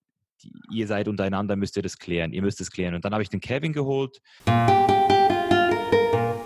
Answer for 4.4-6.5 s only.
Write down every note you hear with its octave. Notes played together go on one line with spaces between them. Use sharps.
A#2
G4
G4
G4
F4
F4
A#4
A#4
A#2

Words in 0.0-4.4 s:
die, ihr seid untereinander, müsst ihr das klären, ihr müsst es klären. Und dann habe ich den Kevin geholt,